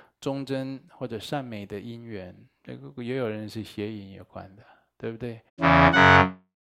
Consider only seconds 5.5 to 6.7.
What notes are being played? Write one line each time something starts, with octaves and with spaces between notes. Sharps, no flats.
E2 C#3 E3
F#2 C#3 F#5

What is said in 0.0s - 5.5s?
忠贞或者善美的因缘。这个也有人是邪淫有关的，对不对？